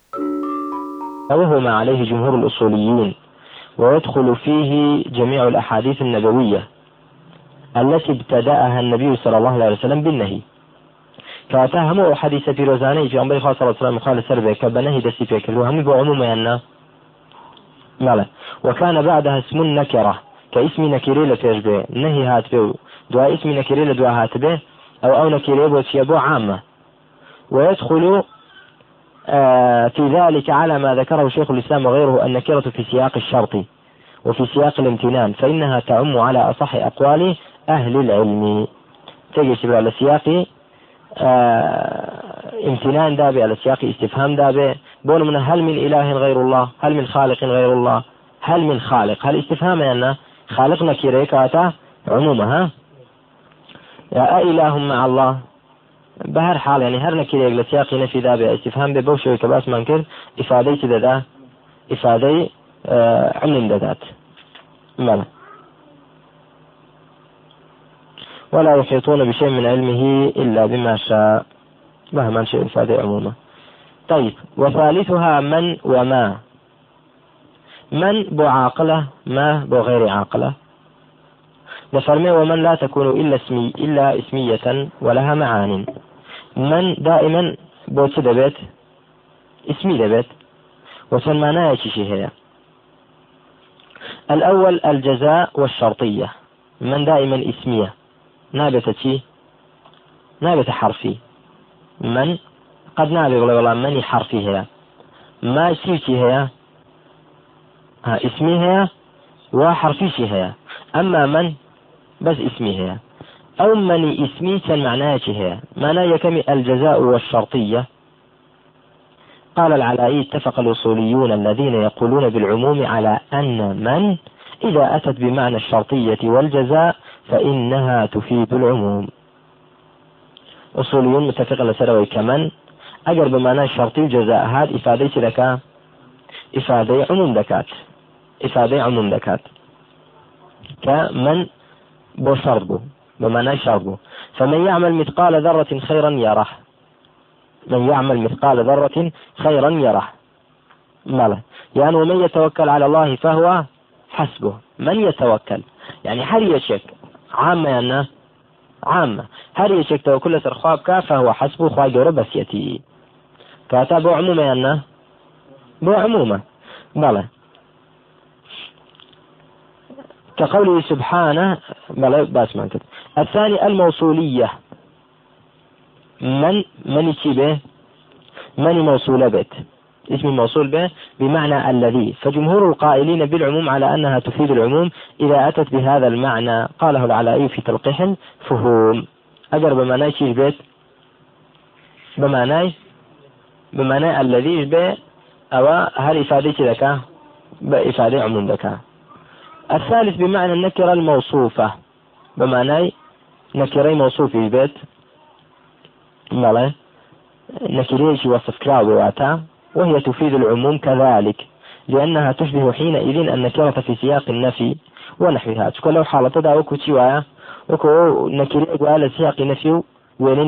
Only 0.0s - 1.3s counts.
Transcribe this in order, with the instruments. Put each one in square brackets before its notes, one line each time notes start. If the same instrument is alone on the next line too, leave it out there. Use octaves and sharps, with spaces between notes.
[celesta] D4 F#4 A4 C#5 E6
D6
B5
A#5